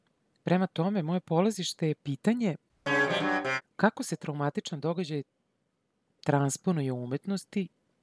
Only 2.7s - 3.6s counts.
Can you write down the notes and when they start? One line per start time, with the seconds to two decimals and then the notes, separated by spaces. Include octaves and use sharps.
2.86 G2 C#3 C#4
3.08 B2 F3 G3
3.20 G2 F#3
3.45 C3